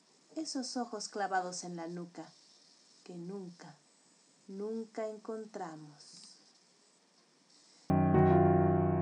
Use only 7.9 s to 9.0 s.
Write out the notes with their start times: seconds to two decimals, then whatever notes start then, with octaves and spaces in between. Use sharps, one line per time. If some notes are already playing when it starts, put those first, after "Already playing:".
Already playing: F#2 D#3
8.14 F#2 D#3 F#4
8.30 F4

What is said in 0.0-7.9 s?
esos ojos clavados en la nuca que nunca, nunca encontramos.